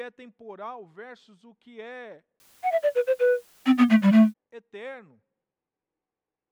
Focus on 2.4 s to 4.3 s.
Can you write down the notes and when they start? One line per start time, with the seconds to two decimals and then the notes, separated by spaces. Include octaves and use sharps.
2.63 F#5
2.72 E5
2.83 D5
2.95 B4
3.07 C5
3.19 B4
3.66 C4
3.78 B3
3.90 A3
4.02 G3
4.12 A3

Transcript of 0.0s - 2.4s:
é temporal versus o que é